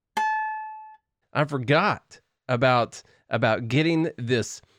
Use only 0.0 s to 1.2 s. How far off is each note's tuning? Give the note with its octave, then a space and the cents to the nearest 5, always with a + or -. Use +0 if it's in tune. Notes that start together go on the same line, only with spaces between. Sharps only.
A5 -25